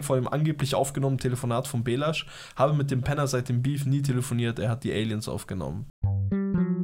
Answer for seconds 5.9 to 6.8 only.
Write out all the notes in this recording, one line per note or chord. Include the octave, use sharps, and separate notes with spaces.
G2
G3
F3 F#3